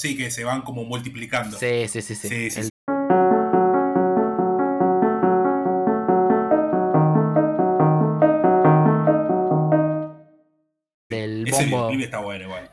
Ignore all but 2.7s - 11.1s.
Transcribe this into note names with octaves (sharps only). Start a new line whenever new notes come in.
C#4
F#3
A3
F#3
C#4
F#3
A3
F#3
C#4
F#3
A3
F#3
C#4
F#3
A3
F#3
A3
D#4
F#3
D#3
A3
D#4
F#3
D#3
A3
D#4
F#3
D#3
A3
D#4
F#3
D#3
D#4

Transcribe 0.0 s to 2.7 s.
Sí, que se van como multiplicando. Sí, sí, sí, sí. Sí, sí, el sí.